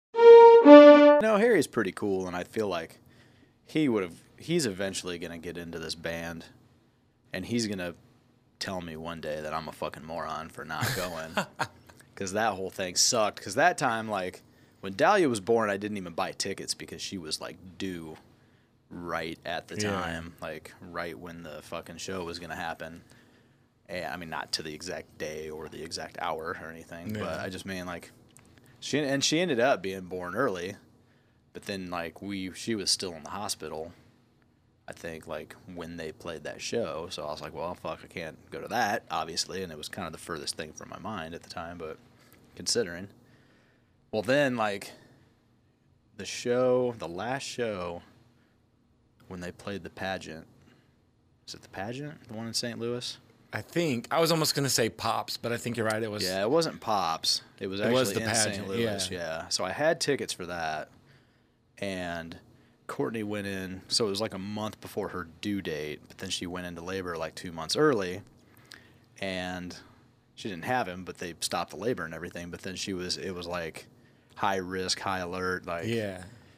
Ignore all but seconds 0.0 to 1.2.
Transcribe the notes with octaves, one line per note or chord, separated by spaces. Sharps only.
A#4
D4